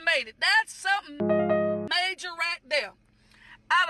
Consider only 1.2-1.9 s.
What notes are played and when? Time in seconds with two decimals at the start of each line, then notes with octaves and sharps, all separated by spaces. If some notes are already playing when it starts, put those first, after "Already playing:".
Already playing: G#2 F3 G#3
1.29 D#5
1.39 F5
1.49 D#5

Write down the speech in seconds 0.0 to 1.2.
made it. That's something